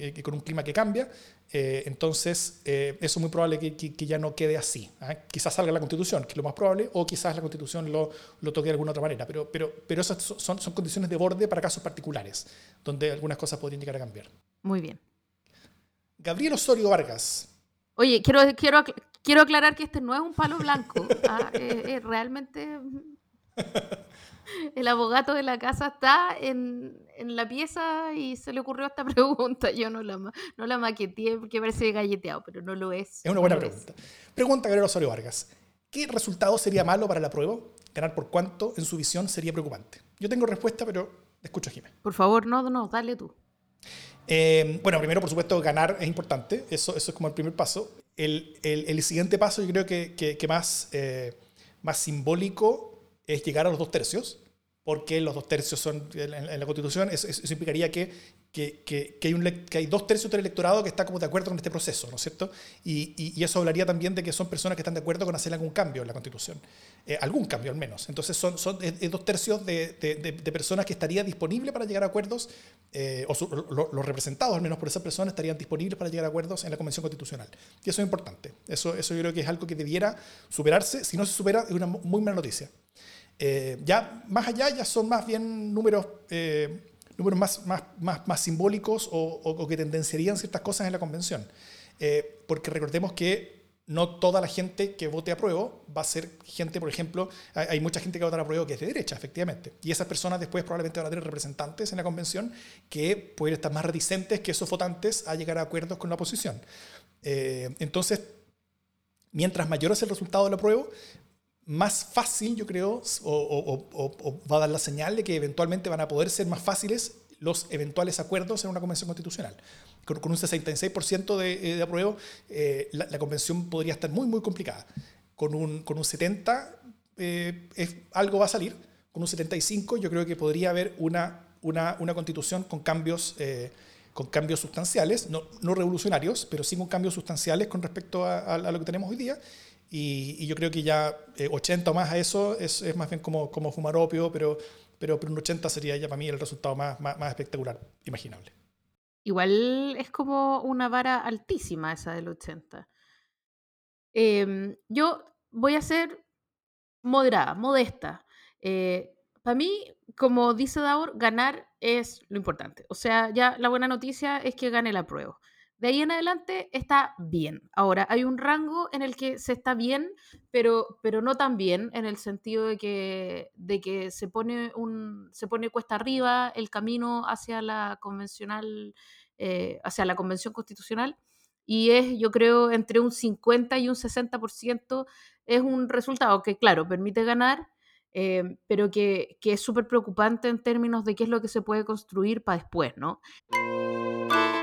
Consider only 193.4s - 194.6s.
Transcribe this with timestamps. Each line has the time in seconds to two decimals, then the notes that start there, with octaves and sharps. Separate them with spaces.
193.53 A#2 C5 B5 C7
194.30 E4 A4 C6 D6 F#6 E7